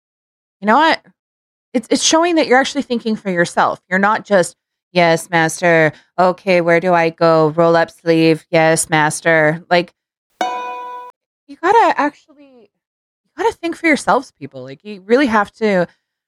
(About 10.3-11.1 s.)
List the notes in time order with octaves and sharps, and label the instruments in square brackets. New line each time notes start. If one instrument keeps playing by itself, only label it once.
[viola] B4 [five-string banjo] F#5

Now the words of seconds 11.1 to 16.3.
you gotta actually you gotta think for yourselves, people. Like you really have to